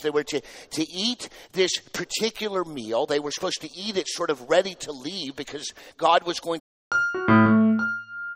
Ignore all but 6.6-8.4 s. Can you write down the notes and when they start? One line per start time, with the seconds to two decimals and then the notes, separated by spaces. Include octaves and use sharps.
6.92 F6
7.14 F#4
7.28 A2
7.46 A3
7.79 F6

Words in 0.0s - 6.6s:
They were to, to eat this particular meal. They were supposed to eat it sort of ready to leave because God was going